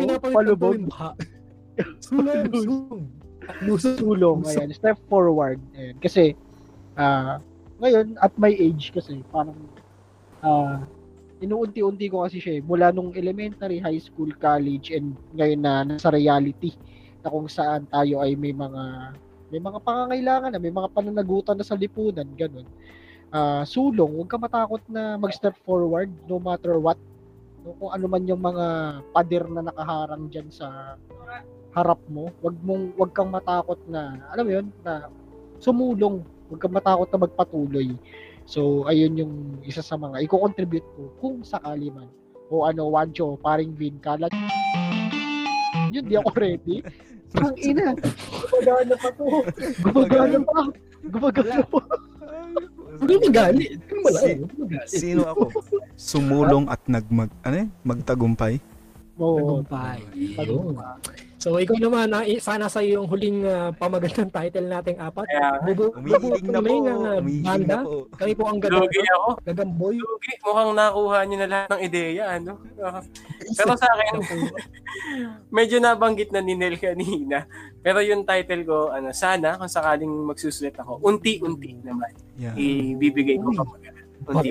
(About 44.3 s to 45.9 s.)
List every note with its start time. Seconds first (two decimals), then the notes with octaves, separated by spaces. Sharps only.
44.33 G#3
44.49 G5
44.74 F3
44.92 A3
45.12 D4
45.46 G#5
45.74 E3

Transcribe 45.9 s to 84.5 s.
nyo, di ako ready. Ang ina, gumagana pa to. Gumagana pa. Gumagana pa. Hindi magalit. Sino ako? Sumulong at nagmag ano eh? magtagumpay. Oo. Tagumpay. So ikaw naman, ah, eh, sana sa yung huling ah, pamagandang title nating apat. Kaya, Bubu, Umiiling na po. ng, ah, Umiiling na po. Kami po ang gagang, lugi ako. gagamboy. Lugi. Mukhang nakuha niyo na lahat ng ideya, ano? Pero sa akin, medyo nabanggit na ni Nel kanina. Pero yung title ko, ano, sana kung sakaling magsusulit ako, unti-unti naman. Yeah. Ibibigay ko kapag Unti